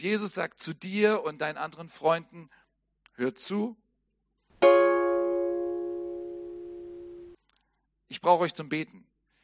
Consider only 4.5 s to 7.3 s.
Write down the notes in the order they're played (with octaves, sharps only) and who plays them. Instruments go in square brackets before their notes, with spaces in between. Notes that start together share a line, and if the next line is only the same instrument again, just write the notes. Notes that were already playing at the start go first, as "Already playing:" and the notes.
[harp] F4 G#4 C#5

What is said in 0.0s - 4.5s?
Jesus sagt zu dir und deinen anderen Freunden, hört zu,